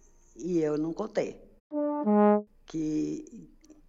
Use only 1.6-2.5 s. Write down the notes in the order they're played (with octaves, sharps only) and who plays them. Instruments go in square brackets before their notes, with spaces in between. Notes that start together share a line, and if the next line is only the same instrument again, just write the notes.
[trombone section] D4
G#3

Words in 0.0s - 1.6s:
e eu não contei